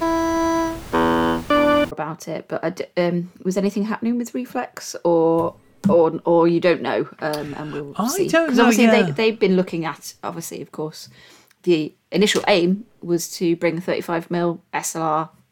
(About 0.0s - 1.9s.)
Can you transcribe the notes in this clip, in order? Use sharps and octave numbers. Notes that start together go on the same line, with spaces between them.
E4
E2
E2 D4 D5